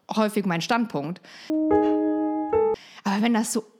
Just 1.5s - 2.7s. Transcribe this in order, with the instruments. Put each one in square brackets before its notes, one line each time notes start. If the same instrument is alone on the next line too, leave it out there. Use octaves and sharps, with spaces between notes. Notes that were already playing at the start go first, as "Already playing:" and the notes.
Already playing: [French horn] D#4
[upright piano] G#4
A4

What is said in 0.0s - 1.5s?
häufig meinen Standpunkt.